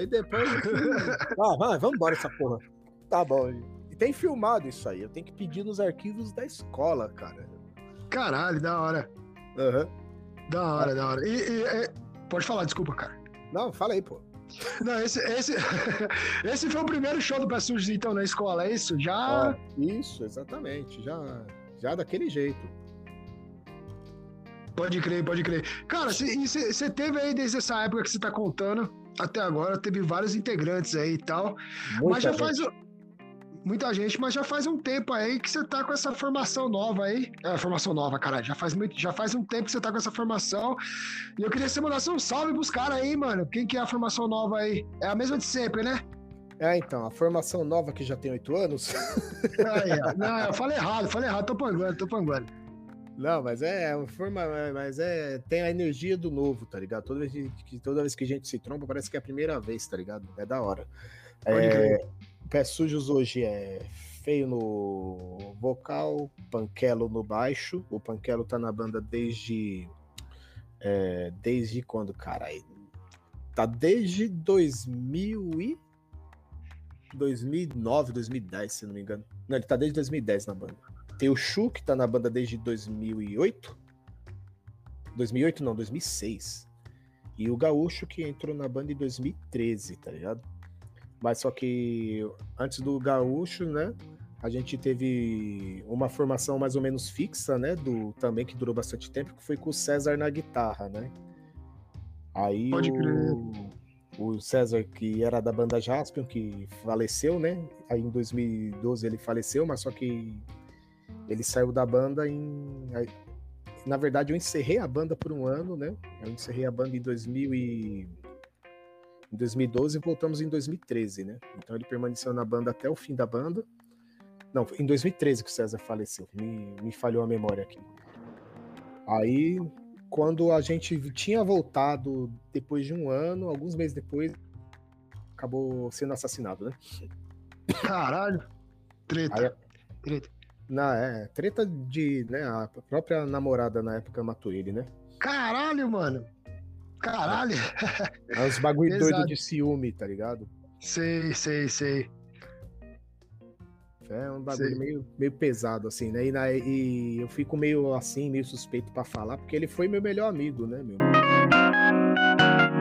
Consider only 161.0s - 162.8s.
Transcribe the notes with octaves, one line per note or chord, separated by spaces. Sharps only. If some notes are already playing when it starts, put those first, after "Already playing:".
Already playing: C#3 F3 C4 D#4
D#5
C#5
F#3 C4 D#4 F5
G#5
F#5
D#3 F#3 A#3 C#4 F#5
F5